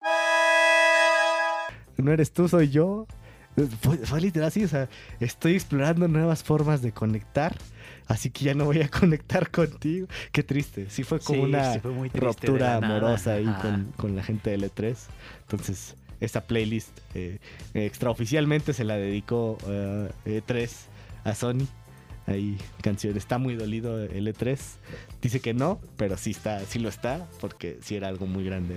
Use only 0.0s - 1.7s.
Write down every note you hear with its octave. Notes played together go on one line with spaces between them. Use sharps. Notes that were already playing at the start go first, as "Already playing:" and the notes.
E4 D#5 G#5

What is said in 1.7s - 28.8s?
no eres tú, soy yo. Fue, fue literal así, o sea, estoy explorando nuevas formas de conectar, así que ya no voy a conectar contigo. Qué triste, sí fue como Sí, una sí, fue muy triste de ruptura amorosa ahí con, con la gente del E3. Entonces, esta playlist eh, extraoficialmente se la dedicó eh, E3 a Sony. Ahí canción, está muy dolido el E3. Dice que no, pero sí está, sí lo está, porque sí era algo muy grande.